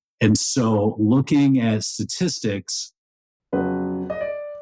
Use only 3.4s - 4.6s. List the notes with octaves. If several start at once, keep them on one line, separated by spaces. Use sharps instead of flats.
F2 C#3 F#3 B3 B4
D#5
D5